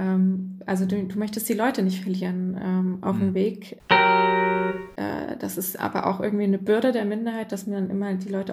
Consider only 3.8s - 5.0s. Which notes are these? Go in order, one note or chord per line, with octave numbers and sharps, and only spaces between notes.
F#3 G4 A#4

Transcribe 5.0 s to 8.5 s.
Äh, das ist aber auch irgendwie eine Bürde der Minderheit, dass man immer die Leute